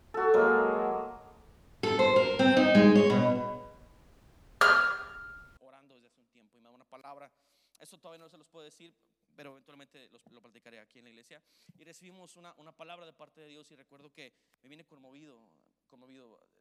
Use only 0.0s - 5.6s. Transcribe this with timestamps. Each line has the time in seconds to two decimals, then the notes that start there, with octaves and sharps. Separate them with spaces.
0.14 F#4 A4
0.34 F#3 G#3 A#3
1.83 A4
1.99 C5
2.16 A#4
2.39 C4
2.57 D#4
2.75 G#3
2.95 C#5
3.10 B2
4.61 F6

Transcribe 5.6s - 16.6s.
orando desde hace un tiempo. Y me da una palabra, eso todavía no se los puedo decir, pero eventualmente lo platicaré aquí en la iglesia. Y recibimos una, una, palabra de parte de Dios y recuerdo que me viene conmovido conmovido